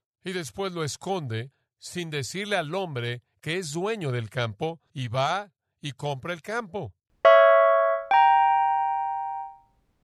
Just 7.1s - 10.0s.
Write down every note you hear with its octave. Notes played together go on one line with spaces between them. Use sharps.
C#5 E5 C#6 F6
G5 A#5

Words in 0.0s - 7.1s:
y después lo esconde sin decirle al hombre que es dueño del campo y va y compra el campo.